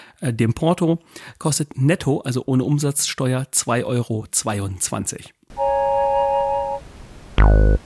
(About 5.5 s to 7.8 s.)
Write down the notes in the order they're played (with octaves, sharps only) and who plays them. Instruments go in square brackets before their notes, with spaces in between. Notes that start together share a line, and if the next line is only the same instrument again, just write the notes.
[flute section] C#5 G#5 A#5
[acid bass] G#1 [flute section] F#6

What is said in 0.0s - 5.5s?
äh, dem Porto, kostet netto, also ohne Umsatzsteuer, 2,22 Euro.